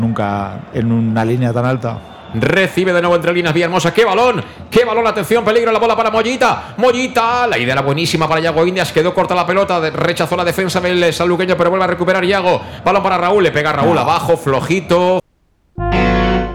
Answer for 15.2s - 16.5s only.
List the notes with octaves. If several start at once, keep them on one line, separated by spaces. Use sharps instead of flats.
G#1 F4
B2 D3 F#3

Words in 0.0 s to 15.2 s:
nunca en una línea tan alta. Recibe de nuevo entre líneas Villahermosa. ¡Qué balón! ¡Qué balón! Atención, peligro. La bola para Mollita. Mollita. La idea era buenísima para Yago Indias. Quedó corta la pelota. Rechazó la defensa del saluqueño, pero vuelve a recuperar Yago. Balón para Raúl. Le pega Raúl abajo. Flojito.